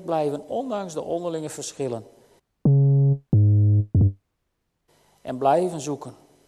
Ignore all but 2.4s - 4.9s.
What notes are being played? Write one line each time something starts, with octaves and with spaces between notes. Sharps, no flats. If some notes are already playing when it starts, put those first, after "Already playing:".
C#3
G#2
F#2
G2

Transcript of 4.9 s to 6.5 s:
En blijven zoeken